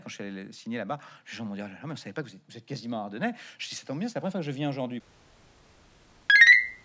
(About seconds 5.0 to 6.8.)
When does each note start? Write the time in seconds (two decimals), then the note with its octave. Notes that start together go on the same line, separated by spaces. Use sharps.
6.30 G#6
6.35 C7
6.41 A#6
6.47 B6
6.52 C7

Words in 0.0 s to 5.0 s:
Et quand je suis allé le signer là-bas, les gens m'ont dit oh là là, mais on savait pas que vous êtes, vous êtes quasiment ardennais. Je dis c'est tant bien, c'est la première fois que je viens aujourd'hui.